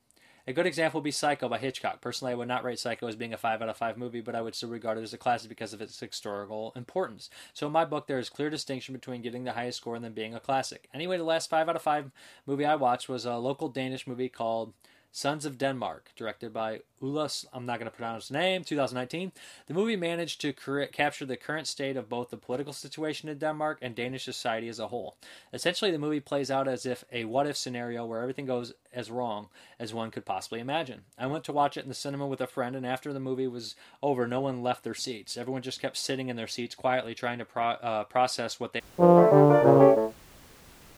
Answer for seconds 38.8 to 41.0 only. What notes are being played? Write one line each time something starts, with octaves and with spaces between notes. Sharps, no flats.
G2 F3
D3 A3
D3 G3
D4 F4 A#4 D5
A#2 C#3
A3 C#4 G4
A2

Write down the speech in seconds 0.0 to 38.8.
A good example would be Psycho by Hitchcock. Personally, I would not rate Psycho as being a 5 out of 5 movie, but I would still regard it as a classic because of its historical importance. So, in my book, there is clear distinction between getting the highest score and then being a classic. Anyway, the last 5 out of 5 movie I watched was a local Danish movie called Sons of Denmark, directed by Ulas, I'm not going to pronounce his name, 2019. The movie managed to cur- capture the current state of both the political situation in Denmark and Danish society as a whole. Essentially, the movie plays out as if a what if scenario where everything goes as wrong as one could possibly imagine. I went to watch it in the cinema with a friend, and after the movie was over, no one left their seats. Everyone just kept sitting in their seats quietly trying to pro- uh, process what they